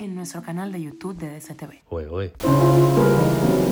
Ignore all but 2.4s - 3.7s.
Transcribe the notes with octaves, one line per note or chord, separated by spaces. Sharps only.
C#3 C#4 D4 E4 C5
E4 F4
G3 A#3 G#4 A#4 B4
E3 D#4
F#3 A#3 C4 C#4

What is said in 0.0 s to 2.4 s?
en nuestro canal de YouTube de DCTV. Oye, oye.